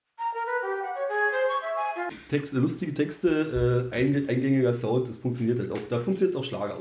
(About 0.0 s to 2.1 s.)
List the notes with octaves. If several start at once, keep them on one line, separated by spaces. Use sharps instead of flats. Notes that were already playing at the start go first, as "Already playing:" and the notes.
A#5
A#4
B4
G4
F#5
C#5
G#4
C5
C#6
E5
G#5
F4